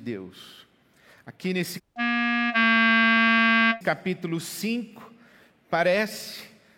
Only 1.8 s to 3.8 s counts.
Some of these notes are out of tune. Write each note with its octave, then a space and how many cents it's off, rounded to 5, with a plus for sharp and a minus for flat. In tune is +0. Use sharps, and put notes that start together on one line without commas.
A#3 +35
A#3 -45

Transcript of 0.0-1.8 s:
Deus. Aqui nesse